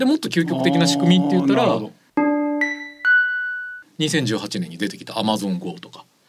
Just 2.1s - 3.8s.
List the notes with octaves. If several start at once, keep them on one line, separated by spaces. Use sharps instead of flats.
D4
B6
F#6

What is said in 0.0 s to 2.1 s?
でもっと究極的な仕組みって言ったらあーなるほど。